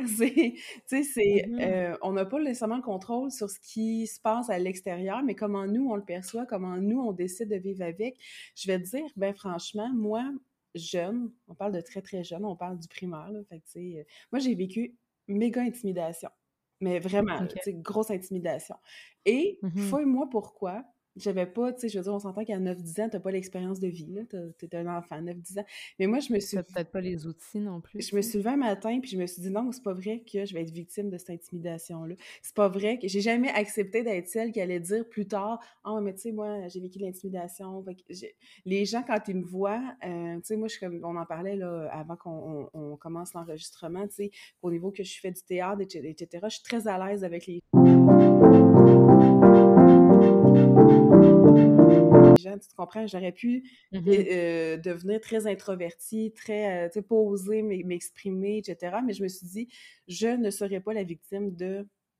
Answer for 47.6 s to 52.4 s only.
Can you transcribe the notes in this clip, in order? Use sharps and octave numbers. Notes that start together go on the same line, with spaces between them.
C3 F3 C4
G3 D4 F4
A2 F3 A3 C4
C3 G3 A#3 F4
G3 C4 E4 G4
G3 A#3 F4
F3 C4 F4
G3 A#3 F4
C3 G3 A#3 D4
D3 A3 E4 G4
E3 G3 D4 G4
D3 A3 D4
E3 A#3 D4 F4
C3 F3 A3 D4 F4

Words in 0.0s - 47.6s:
c'est... Tu sais, c'est... Mm-hmm. Euh, on n'a pas nécessairement le contrôle sur ce qui se passe à l'extérieur, mais comment nous, on le perçoit, comment nous, on décide de vivre avec. Je vais te dire, ben franchement, moi, jeune, on parle de très, très jeune, on parle du primaire, là, fait que, euh, moi, j'ai vécu méga intimidation, mais vraiment, okay. grosse intimidation. Et, mmh fouille-moi pourquoi, j'avais pas, tu sais, je veux dire, on s'entend qu'à 9-10 ans, t'as pas l'expérience de vie, là. T'es un enfant, 9-10 ans. Mais moi, je me suis. peut-être pas les outils non plus. Je me suis levée un matin, puis je me suis dit, non, c'est pas vrai que je vais être victime de cette intimidation-là. C'est pas vrai que j'ai jamais accepté d'être celle qui allait dire plus tard, oh, mais tu sais, moi, j'ai vécu de l'intimidation. Les gens, quand ils me voient, euh, tu sais, moi, je, on en parlait, là, avant qu'on commence l'enregistrement, tu sais, au niveau que je fais du théâtre, etc., je suis très à l'aise avec les